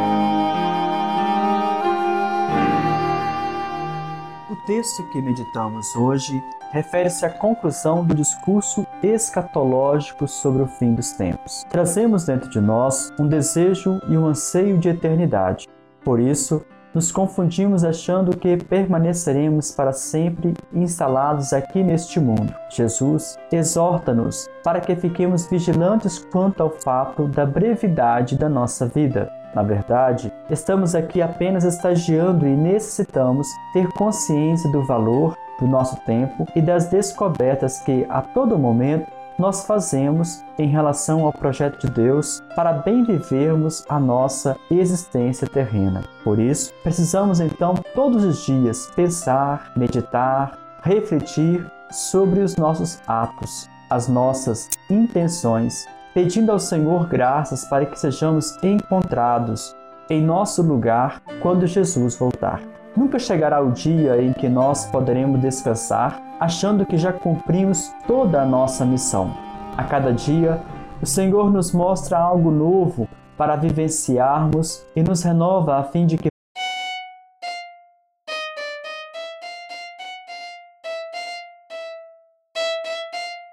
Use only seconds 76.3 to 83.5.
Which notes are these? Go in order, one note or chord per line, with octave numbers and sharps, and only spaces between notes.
F#5
F5
D#5
D5
D#5
E5
F5
F5
F#5
F5
E5
F5
E5
E5
E5
F5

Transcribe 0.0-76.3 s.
O texto que meditamos hoje refere-se à conclusão do discurso escatológico sobre o fim dos tempos. Trazemos dentro de nós um desejo e um anseio de eternidade. Por isso, nos confundimos achando que permaneceremos para sempre instalados aqui neste mundo. Jesus exorta-nos para que fiquemos vigilantes quanto ao fato da brevidade da nossa vida. Na verdade, estamos aqui apenas estagiando e necessitamos ter consciência do valor do nosso tempo e das descobertas que a todo momento nós fazemos em relação ao projeto de Deus para bem vivermos a nossa existência terrena. Por isso, precisamos então todos os dias pensar, meditar, refletir sobre os nossos atos, as nossas intenções, pedindo ao Senhor graças para que sejamos encontrados em nosso lugar quando Jesus voltar. Nunca chegará o dia em que nós poderemos descansar achando que já cumprimos toda a nossa missão. A cada dia, o Senhor nos mostra algo novo para vivenciarmos e nos renova a fim de que